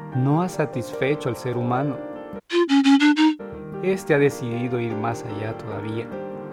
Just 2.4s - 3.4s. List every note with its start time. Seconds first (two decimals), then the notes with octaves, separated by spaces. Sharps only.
2.52 F4
2.69 C#4
2.84 C#4
3.00 D4
3.16 D#4